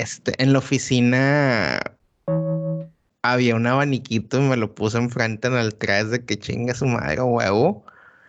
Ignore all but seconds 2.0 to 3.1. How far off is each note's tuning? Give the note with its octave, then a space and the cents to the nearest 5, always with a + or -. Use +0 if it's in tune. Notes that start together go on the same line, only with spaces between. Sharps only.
E3 -35 C#5 +0